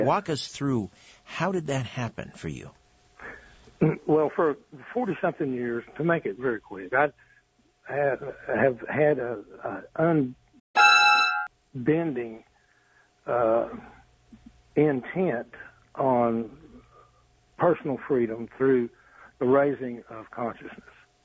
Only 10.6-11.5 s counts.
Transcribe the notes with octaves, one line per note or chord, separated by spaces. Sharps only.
F#5 G#5 E6 F6 G6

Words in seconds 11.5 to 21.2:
unbending uh, intent on personal freedom through the raising of consciousness.